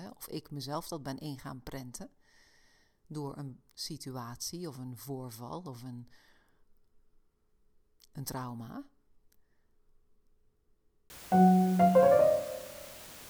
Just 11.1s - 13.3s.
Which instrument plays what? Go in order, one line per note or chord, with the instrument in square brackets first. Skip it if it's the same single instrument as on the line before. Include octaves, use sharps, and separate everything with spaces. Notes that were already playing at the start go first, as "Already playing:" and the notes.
[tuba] F#3 [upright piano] F#5
[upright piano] F5
C5
C#5
D5
D#5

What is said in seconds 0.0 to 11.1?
of ik mezelf dat ben in gaan prenten, door een situatie of een voorval of een, een trauma,